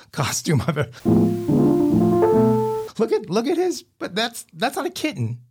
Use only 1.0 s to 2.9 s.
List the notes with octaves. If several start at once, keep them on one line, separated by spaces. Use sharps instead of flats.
A2 F3 G#3 B3 F4
D3 G#3 B3 D4
F4
D4
F4
D4
A2 F3 A3 F4
F4
F4
A4
B2 A3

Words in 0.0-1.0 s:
costume I've ever.